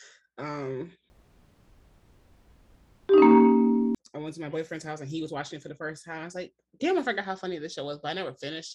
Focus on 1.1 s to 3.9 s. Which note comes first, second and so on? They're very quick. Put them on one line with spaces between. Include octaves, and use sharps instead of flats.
G4 D#4 C#4 A#3